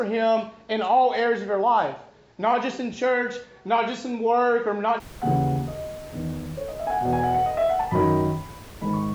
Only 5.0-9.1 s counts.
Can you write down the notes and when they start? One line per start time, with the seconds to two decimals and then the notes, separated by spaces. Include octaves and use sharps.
5.22 D#2 C#3 E3 F#5
5.67 D#5
6.12 E2 D#3
6.57 C#5
6.68 D#5
6.79 E5
6.87 G#5
6.90 F#5
7.01 B2 F#5
7.05 E2
7.13 G#5
7.23 F#5
7.34 F#5
7.46 D#5
7.57 E5
7.69 F#5
7.79 A5
7.91 F#2 D#3 B5
8.81 G#2 D#3 B5
8.93 C#6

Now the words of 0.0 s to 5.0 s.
Him in all areas of your life, not just in church, not just in work, or not